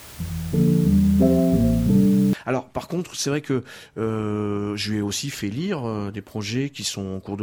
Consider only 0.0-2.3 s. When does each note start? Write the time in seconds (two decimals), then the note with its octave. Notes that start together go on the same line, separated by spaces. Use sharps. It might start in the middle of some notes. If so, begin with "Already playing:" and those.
0.19 G1 F2 E3
0.52 D3 F3 A#3 D4 A4
0.85 E2 E3 G3
1.19 F3 C4 G4 C5 E5
1.52 A1 A2 E3 A#3
1.86 C3 G3 D4 A4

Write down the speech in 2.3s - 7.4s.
Alors, par contre, c'est vrai que euh, je lui ai aussi fait lire euh, des projets qui sont en cours de